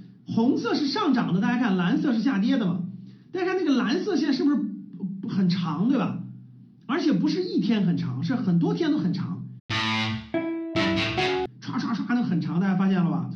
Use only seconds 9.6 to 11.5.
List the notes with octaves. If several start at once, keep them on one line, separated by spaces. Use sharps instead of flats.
A2
E4
G2 E4
A2
C#3 F#4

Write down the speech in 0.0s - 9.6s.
红色是上涨的，大家看蓝色是下跌的嘛？大家看那个蓝色线是不是很长，对吧？而且不是一天很长，是很多天都很长，